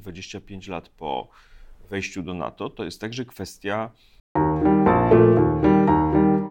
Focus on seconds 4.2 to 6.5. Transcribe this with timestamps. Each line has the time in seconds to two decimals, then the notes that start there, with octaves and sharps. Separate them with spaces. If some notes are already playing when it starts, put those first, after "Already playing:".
4.35 D#2 A#5
4.61 D#3 G3
4.86 A#1 A5
5.11 A#2 F3 A3
5.37 D#2
5.63 D#3 G3
5.87 D#2 A#5
6.13 D#3 G3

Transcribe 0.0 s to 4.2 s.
25 lat po wejściu do NATO. To jest także kwestia